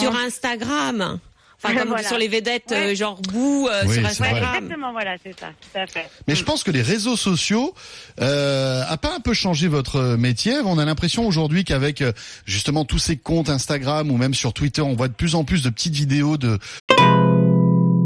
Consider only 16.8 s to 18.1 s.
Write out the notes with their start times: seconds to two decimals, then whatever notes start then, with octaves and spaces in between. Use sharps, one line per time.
16.90 C5
16.98 C3 F3 G#3 B4